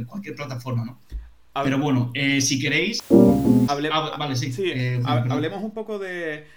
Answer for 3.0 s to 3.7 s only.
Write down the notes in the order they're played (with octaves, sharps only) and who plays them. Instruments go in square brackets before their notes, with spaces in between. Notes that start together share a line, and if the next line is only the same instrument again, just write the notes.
[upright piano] B2 G3 A#3 C#4
C#2
B2 G#3 C4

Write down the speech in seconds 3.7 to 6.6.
Ah, vale, sí. Eh, hablemos un poco de.